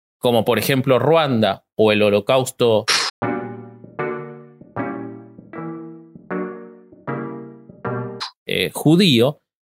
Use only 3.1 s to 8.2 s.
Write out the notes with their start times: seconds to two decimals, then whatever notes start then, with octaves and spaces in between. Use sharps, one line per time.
3.22 A#2 G3 B3 D4 F#4
3.99 D3 A#3 D4 F#4
4.76 A#2 G3 C#4 E4
5.53 E3 A#3 E4
6.31 F#3 A#3 D4 F#4
7.07 C#3 G3 A#3 E4
7.85 B2 G3 A#3